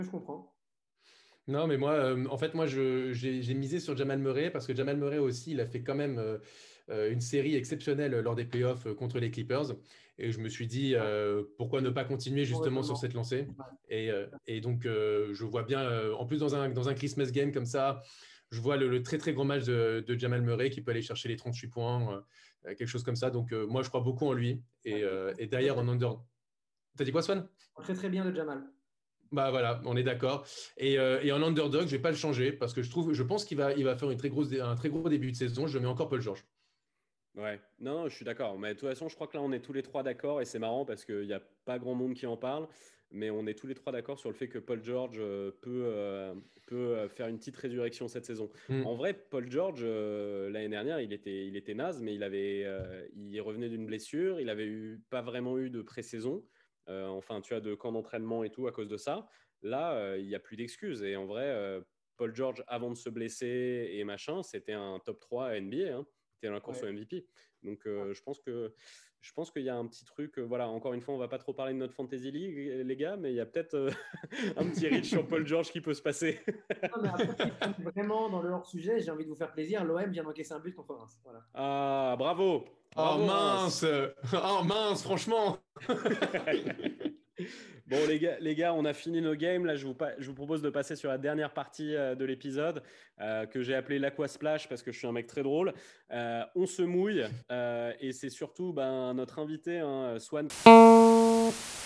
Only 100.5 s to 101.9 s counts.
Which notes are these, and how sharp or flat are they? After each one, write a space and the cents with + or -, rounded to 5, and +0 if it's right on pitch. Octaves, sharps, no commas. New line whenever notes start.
A#3 -45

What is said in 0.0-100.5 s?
je comprends. Non, mais moi, euh, en fait, moi, j'ai misé sur Jamal Murray parce que Jamal Murray aussi, il a fait quand même euh, euh, une série exceptionnelle lors des playoffs contre les Clippers. Et je me suis dit, pourquoi ne pas continuer justement sur cette lancée? Et, donc, je vois bien, en plus, dans un, dans un Christmas game comme ça, je vois le, très, très grand match de, de, Jamal Murray qui peut aller chercher les 38 points, quelque chose comme ça. Donc, moi, je crois beaucoup en lui. Et, et derrière, en under. T'as dit quoi, Swan? Très, très bien, le Jamal. Bah voilà, on est d'accord. Et, euh, et, en underdog, je vais pas le changer parce que je trouve, je pense qu'il va, il va faire une très grosse, un très gros début de saison. Je mets encore Paul George. Ouais, non, je suis d'accord. Mais de toute façon, je crois que là, on est tous les trois d'accord et c'est marrant parce qu'il n'y a pas grand monde qui en parle, mais on est tous les trois d'accord sur le fait que Paul George euh, peut, euh, peut faire une petite résurrection cette saison. Hmm. En vrai, Paul George, l'année dernière, il était, il était naze, mais il, avait, il revenait d'une blessure, il avait eu, pas vraiment eu de pré-saison. Euh, enfin, tu as de camp d'entraînement et tout à cause de ça. Là, euh, il n'y a plus d'excuses. Et en vrai, euh, Paul George, avant de se blesser et machin, c'était un top 3 à NBA. Hein. C'était dans la course au MVP. Donc, je pense que je pense qu'il y a un petit truc. voilà, encore une fois, on va pas trop parler de notre fantasy league, les gars, mais il y a peut-être un petit reach sur Paul George qui peut se passer. vraiment dans le hors sujet, j'ai envie de vous faire plaisir. L'OM vient d'encaisser un but contre Reims. Voilà. Ah, bravo. Oh mince Oh mince, franchement Bon les gars, les gars, on a fini nos games. Là, je vous, je vous propose de passer sur la dernière partie euh, de l'épisode euh, que j'ai appelé l'aqua splash parce que je suis un mec très drôle. Euh, on se mouille et c'est surtout ben, notre invité, hein, Swan,